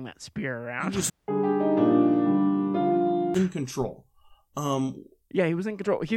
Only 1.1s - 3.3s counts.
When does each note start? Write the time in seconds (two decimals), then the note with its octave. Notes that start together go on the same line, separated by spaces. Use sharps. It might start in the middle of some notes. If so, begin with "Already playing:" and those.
1.28 D3 G3 G#4
1.43 G4
1.60 D#4
1.77 A#2 F3 D4
2.26 D3 G3
2.74 D3 F3 F4